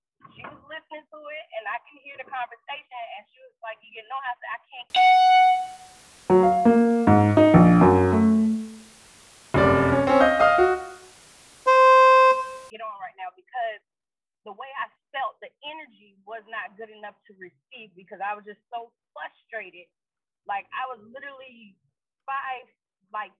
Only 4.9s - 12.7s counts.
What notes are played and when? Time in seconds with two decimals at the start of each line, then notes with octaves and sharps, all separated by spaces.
4.96 F#5
6.30 F#3
6.43 F5
6.65 A#3
7.07 G#2
7.37 D#4
7.54 A#1
7.81 F#2
8.12 A3
9.54 F1 F#2 D5
9.92 C#4
10.07 C4 C#4
10.20 D#5 F5 G6
10.40 D#5 F5 D#6 F6
10.58 F#4
11.67 C5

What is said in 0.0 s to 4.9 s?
She was listening to it and I can hear the conversation and she was like, you know, I said, I can't